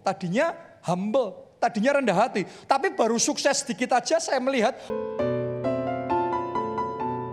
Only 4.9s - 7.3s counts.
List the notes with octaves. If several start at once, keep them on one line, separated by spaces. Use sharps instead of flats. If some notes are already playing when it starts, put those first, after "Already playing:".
Already playing: A3 B4 C5
B2 D5
C4 E5
F5
F4 A5
B5
A3 B5
B5
B2 A5